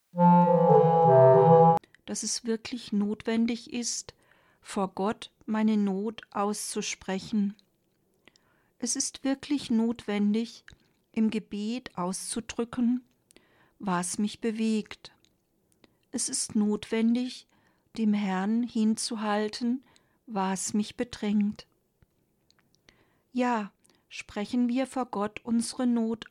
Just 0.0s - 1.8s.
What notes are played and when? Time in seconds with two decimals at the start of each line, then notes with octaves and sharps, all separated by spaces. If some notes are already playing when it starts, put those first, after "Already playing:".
0.16 F3
0.46 E3
0.70 D3
0.74 E3
1.05 C3
1.34 E3
1.49 E3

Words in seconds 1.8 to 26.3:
dass es wirklich notwendig ist, vor Gott meine Not auszusprechen. Es ist wirklich notwendig, im Gebet auszudrücken, was mich bewegt. Es ist notwendig, dem Herrn hinzuhalten, was mich bedrängt. Ja, sprechen wir vor Gott unsere Not